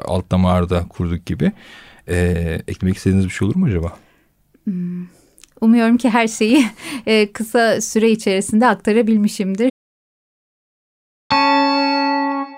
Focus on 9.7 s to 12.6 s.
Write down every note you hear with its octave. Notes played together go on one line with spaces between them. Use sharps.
C#4 A5